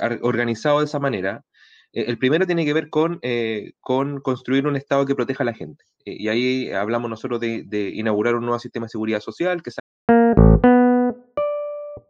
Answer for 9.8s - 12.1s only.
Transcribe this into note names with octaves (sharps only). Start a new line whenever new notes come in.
A#3
A1
B3
D5